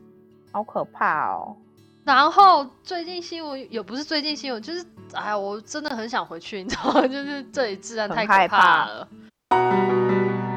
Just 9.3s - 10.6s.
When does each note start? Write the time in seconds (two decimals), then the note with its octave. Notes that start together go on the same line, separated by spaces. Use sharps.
9.51 B2 F#5 A#5
9.71 G3
9.89 B2
10.09 G3
10.28 B2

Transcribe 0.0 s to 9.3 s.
好可怕哦。然后最近新闻也不是最近新闻，就是哎呀，我真的很想回去，你知道吗？就是这里治安太可怕了。